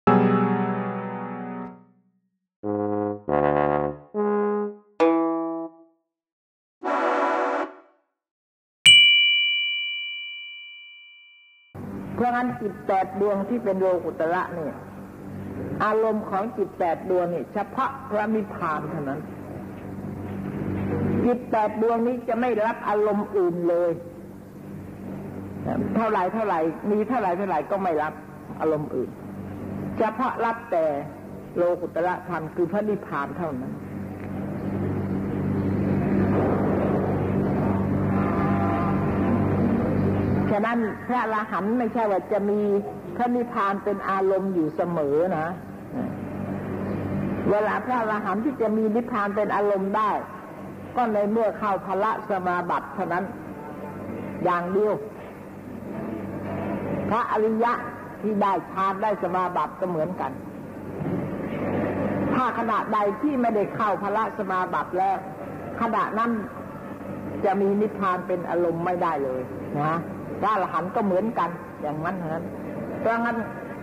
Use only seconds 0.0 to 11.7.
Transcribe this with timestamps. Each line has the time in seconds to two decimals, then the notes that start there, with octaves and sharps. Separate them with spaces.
0.07 B2 F#3 G3 G#4 G#5 E6
2.64 G#2
3.28 D2
4.15 G#3
5.00 E3
6.84 B3 C#4 D4 E4 F#4
8.86 D7 F#7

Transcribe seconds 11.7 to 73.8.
เพราะงั้นจิตแปดดวงที่เป็นโลกุตละเนี่ยอารมณ์ของจิตแปดดวงนี่เฉพาะพระนิพพานเท่านั้นจิตแปดดวงนี้จะไม่รับอารมณ์อื่นเลยเท่าไรเท่าไรมีเท่าไรเท่าไรก็ไม่รับอารมณ์อื่นเฉพาะรับแต่โลกุตระธรรมคือพระนิพพานเท่านั้นฉะนั้นพระละหันไม่ใช่ว่าจะมีพระนิพพานเป็นอารมณ์อยู่เสมอนะเวลาพระละหันที่จะมีนิพพานเป็นอารมณ์ได้ก็ในเมื่อเข้าพละสมาบัติเท่านั้นอย่างเดียวพระอริยะที่ได้ฌานได้สมาบัติก็เหมือนกันถ้าขณะใดที่ไม่ได้เข้าพระสมาบัติแล้วขณะนั้นจะมีนิพพานเป็นอารมณ์ไม่ได้เลยนะพระอรหันต์ก็เหมือนกัน อย่างนั้นนั้นเพราะงั้น